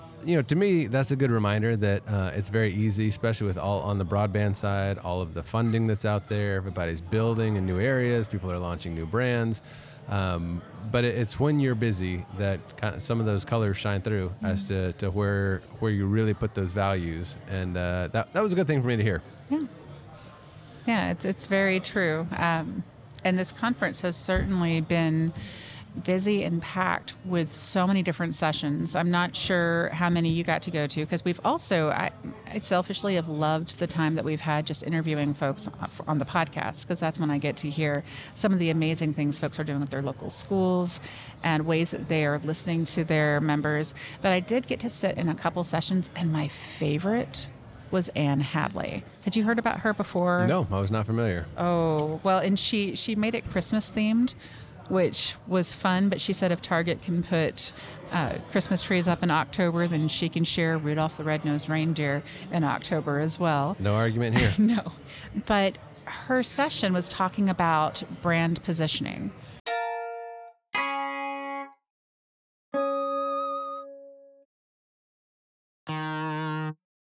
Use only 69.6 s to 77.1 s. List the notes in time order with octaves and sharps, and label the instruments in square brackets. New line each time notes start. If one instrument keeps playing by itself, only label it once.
[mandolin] A#4 F5 A5
[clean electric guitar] C#4 G#4 [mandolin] G#5 B5
[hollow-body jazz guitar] C#4 [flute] D#6
[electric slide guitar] D#3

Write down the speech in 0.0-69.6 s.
you know, to me, that's a good reminder that uh, it's very easy, especially with all on the broadband side, all of the funding that's out there. Everybody's building in new areas. People are launching new brands. Um, but it's when you're busy that kind of some of those colors shine through mm-hmm. as to, to where where you really put those values, and uh, that that was a good thing for me to hear. Yeah, yeah, it's it's very true. Um, and this conference has certainly been busy and packed with so many different sessions. I'm not sure how many you got to go to because we've also, I, I, selfishly have loved the time that we've had just interviewing folks on the podcast because that's when I get to hear some of the amazing things folks are doing with their local schools and ways that they are listening to their members. But I did get to sit in a couple sessions, and my favorite was Ann Handley. Had you heard about her before? No, I was not familiar. Oh, well, and she she made it Christmas themed, which was fun. But she said if Target can put uh, Christmas trees up in October, then she can share Rudolph the Red-Nosed Reindeer in October as well. No argument here. no, but her session was talking about brand positioning,